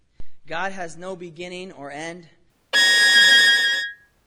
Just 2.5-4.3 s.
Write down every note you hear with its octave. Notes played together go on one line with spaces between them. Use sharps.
G#6 A#6